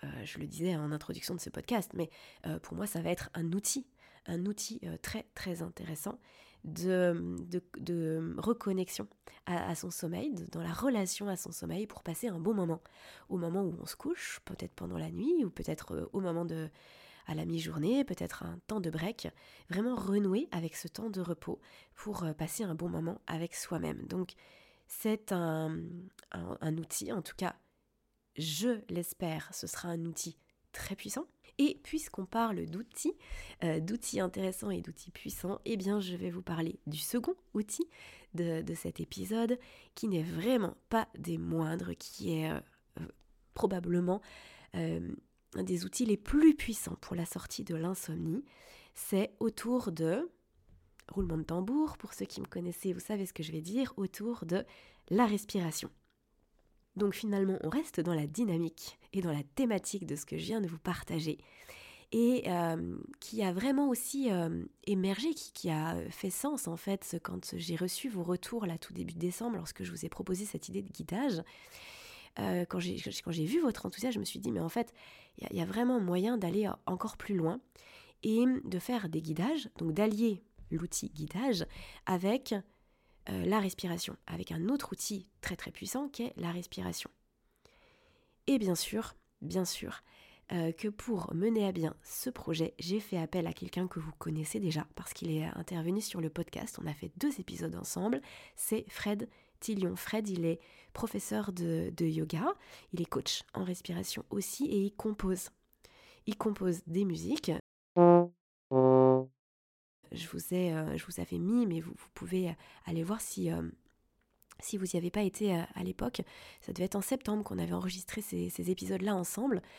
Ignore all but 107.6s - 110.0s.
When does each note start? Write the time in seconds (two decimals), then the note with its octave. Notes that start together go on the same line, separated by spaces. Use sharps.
107.97 F3
108.72 C3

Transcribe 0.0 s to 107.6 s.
je le disais en introduction de ce podcast, mais pour moi ça va être un outil, un outil très très intéressant de, de, reconnexion à, son sommeil, dans la relation à son sommeil pour passer un bon moment. Au moment où on se couche, peut-être pendant la nuit ou peut-être au moment de, à la mi-journée, peut-être un temps de break, vraiment renouer avec ce temps de repos pour euh, passer un bon moment avec soi-même. Donc c'est un, outil, en tout cas je l'espère, ce sera un outil très puissant. Et puisqu'on parle d'outils, euh, d'outils intéressants et d'outils puissants, eh bien je vais vous parler du second outil de, cet épisode, qui n'est vraiment pas des moindres, qui est euh, probablement un des outils les plus puissants pour la sortie de l'insomnie, c'est autour de, roulement de tambour, pour ceux qui me connaissez, vous savez ce que je vais dire, autour de la respiration. Donc finalement, on reste dans la dynamique et dans la thématique de ce que je viens de vous partager et euh, qui a vraiment aussi euh, émergé, qui, qui, a fait sens en fait quand j'ai reçu vos retours là tout début décembre lorsque je vous ai proposé cette idée de guidage. Euh, quand j'ai vu votre enthousiasme, je me suis dit, mais en fait, il y, a vraiment moyen d'aller encore plus loin et de faire des guidages, donc d'allier l'outil guidage avec euh, la respiration, avec un autre outil très très puissant qui est la respiration. Et bien sûr, bien sûr, euh, que pour mener à bien ce projet, j'ai fait appel à quelqu'un que vous connaissez déjà parce qu'il est intervenu sur le podcast. On a fait deux épisodes ensemble. C'est Fred Tillion. Fred, il est professeur de, yoga, il est coach en respiration aussi et il compose. Il compose des musiques.